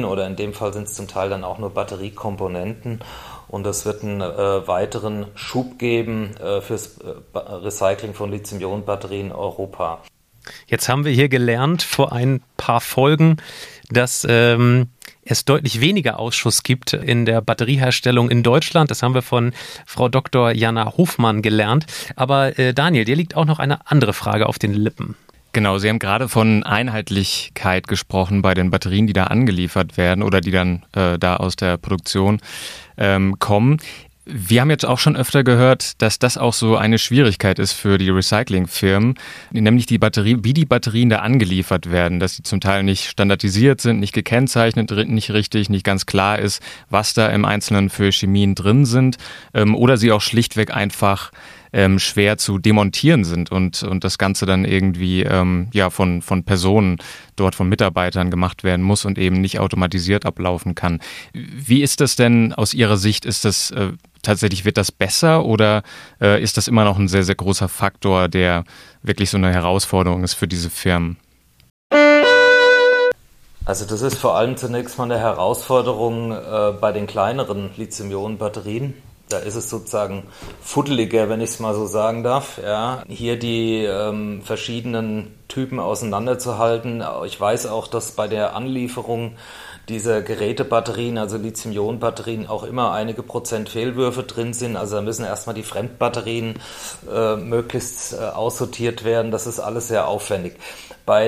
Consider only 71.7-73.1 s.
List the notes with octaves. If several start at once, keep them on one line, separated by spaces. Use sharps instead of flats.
D4
B4